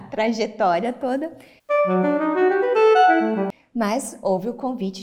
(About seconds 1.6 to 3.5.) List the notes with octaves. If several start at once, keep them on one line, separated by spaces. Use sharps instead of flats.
D5
F#3
D4
D#4
F#4
G4
B4
A4
F#5
E4
A3
G3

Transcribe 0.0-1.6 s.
trajetória toda,